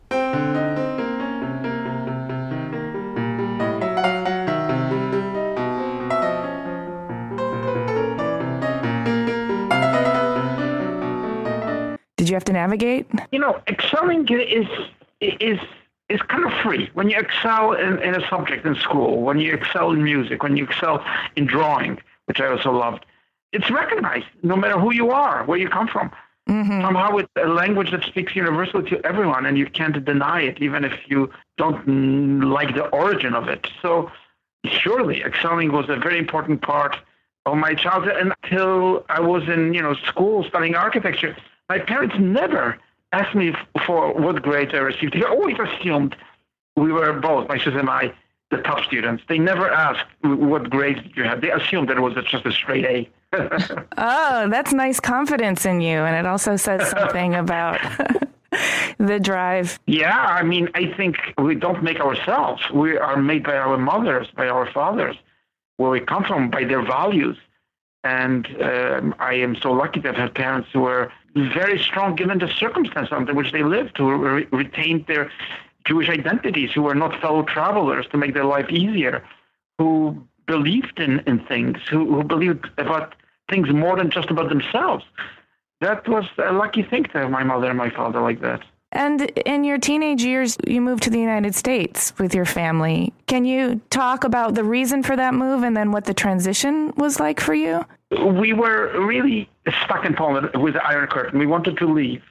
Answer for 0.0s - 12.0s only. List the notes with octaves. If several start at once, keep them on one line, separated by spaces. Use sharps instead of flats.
C4 G5
D3
D#4
C4
A#3
C#4
C3
A#3
C3
C3
C3
D#3
A#3
G3
A#2
G3
A2 D#5
F#3 E5
F#5
F#3 F5
F#3 F#5
D#3 E5
C3
G3
G3
D#4
B2
C4
B2
E5
F3 D#5
C#4
F3
F3
A#2
G3
C5
A#2
C5
B4
A#2
A4
C#4 A#4
E3 D5
C3
C#4 D#5
A#2
A#3
A#3
G3
C3 F5
E5
B3 D#5
E5
B3
C3
D4
F#3
B2
A3
A#2 D#5
E5
D4 D#5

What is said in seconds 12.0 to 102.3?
Did you have to navigate? You know, excelling is is is kind of free. When you excel in, in a subject in school, when you excel in music, when you excel in drawing, which I also loved, it's recognized no matter who you are, where you come from. Mm-hmm. Somehow it's a language that speaks universally to everyone, and you can't deny it, even if you don't like the origin of it. So, surely, excelling was a very important part of my childhood until I was in, you know, school studying architecture. My parents never asked me for what grades I received. They always assumed we were both, my sister and I, the top students. They never asked what grades you had. They assumed that it was just a straight A. oh, that's nice confidence in you. And it also says something about the drive. Yeah, I mean, I think we don't make ourselves. We are made by our mothers, by our fathers, where we come from, by their values. And um, I am so lucky to have had parents who were very strong given the circumstance under which they lived, who re- retained their Jewish identities, who were not fellow travelers to make their life easier, who believed in, in things, who, who believed about things more than just about themselves. That was a lucky thing to have my mother and my father like that. And in your teenage years, you moved to the United States with your family. Can you talk about the reason for that move and then what the transition was like for you? We were really stuck in Poland with the Iron Curtain. We wanted to leave.